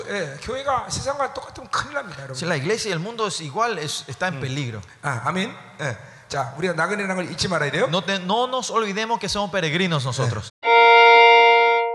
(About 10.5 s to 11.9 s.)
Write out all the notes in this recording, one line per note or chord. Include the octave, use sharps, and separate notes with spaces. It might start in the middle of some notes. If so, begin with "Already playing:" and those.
A#4 F5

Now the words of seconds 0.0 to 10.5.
교, 예, 교회가 세상과 똑같으면 큰일 납니다, 여러분. Si la iglesia y el mundo es igual, es- está en peligro. 아, 아멘. 예. 자, 우리가 나그네라는 걸 잊지 말아야 돼요. No, te- no nos olvidemos que somos peregrinos nosotros.